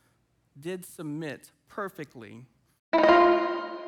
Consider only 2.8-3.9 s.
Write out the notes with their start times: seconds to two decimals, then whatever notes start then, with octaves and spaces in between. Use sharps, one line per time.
2.93 E4
2.98 D#4
3.03 D#5
3.09 F4